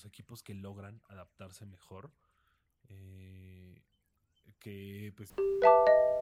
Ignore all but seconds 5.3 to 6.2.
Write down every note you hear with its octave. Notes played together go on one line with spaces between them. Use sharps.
G4
B4 E5 A5 D6
D#5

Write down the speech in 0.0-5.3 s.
equipos que logran adaptarse mejor, eh, que pues